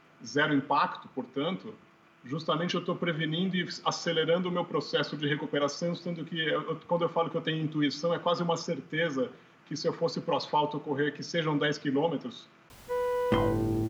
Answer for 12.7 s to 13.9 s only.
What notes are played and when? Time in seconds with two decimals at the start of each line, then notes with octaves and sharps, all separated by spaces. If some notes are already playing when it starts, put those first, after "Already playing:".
12.90 B4
13.32 G1 A2 C6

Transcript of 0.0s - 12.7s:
zero impacto, portanto, justamente eu estou prevenindo e acelerando o meu processo de recuperação, sendo que eu, quando eu falo que eu tenho intuição, é quase uma certeza que se eu fosse para o asfalto correr que sejam 10 quilômetros,